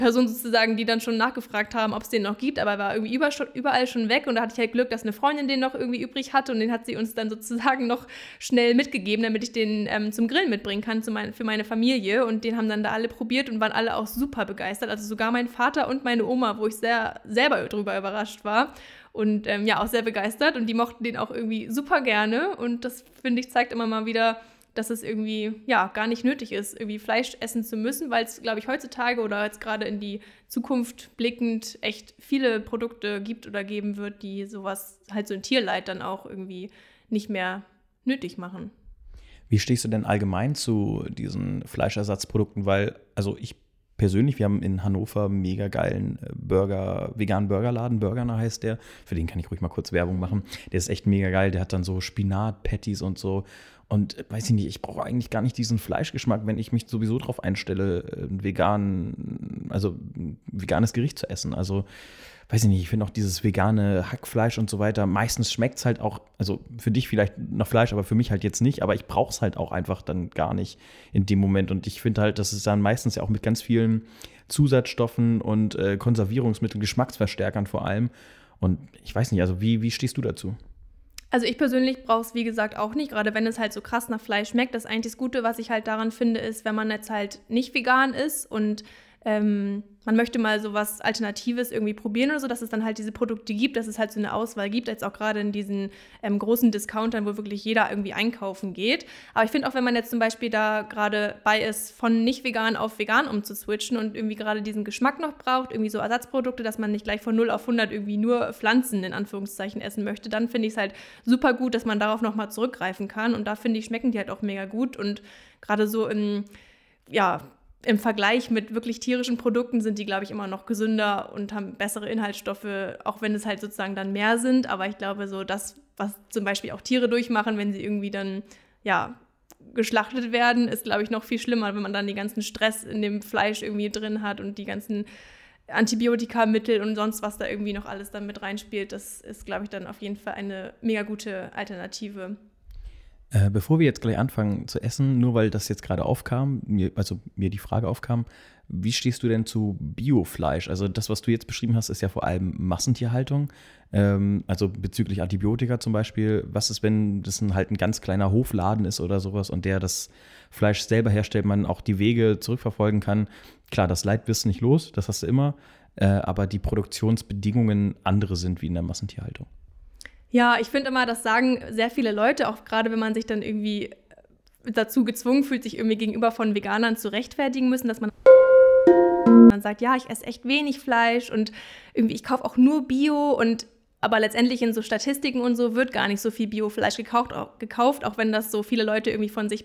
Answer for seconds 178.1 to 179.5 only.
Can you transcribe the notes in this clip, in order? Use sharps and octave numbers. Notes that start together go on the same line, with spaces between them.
C5
F4
A#3